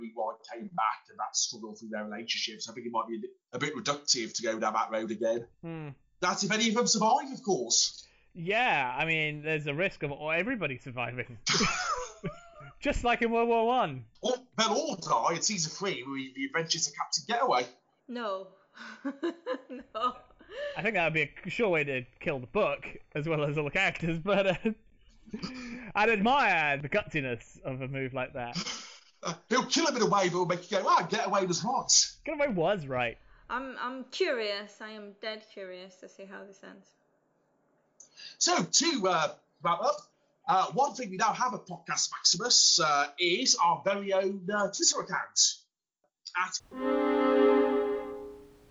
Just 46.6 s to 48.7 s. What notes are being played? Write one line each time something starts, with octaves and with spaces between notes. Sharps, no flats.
C4 D4 G#4